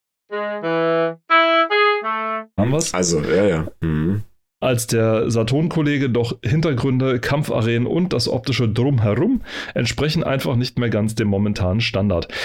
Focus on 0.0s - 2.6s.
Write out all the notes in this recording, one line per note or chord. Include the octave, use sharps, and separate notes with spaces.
G#3
E3
E4
G#4
A3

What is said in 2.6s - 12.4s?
haben wir es. Also, ja, ja. Mhm als der Saturn-Kollege, doch Hintergründe, Kampfarenen und das optische Drumherum entsprechen einfach nicht mehr ganz dem momentanen Standard.